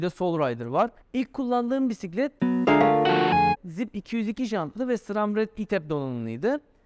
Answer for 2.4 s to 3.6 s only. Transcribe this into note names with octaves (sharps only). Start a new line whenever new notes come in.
F#3 B3
D3 G#3 F4 G#4 A4 E5 F5 A#5
A3 F4 A#4 F5
F3 F#4
F2 G#4 G#5